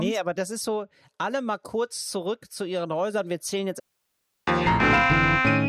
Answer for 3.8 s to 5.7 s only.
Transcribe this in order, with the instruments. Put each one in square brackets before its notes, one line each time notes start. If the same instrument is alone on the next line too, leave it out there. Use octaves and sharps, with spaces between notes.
[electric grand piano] D#2 F3
[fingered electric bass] A#1 A2 [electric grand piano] F2 A#5 C7
[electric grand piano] D2 B2 D3 [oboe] C4
[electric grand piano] F5 B5 E7
[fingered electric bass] F1 D3 E3
[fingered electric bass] A2 D#3 [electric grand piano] C#4 D#7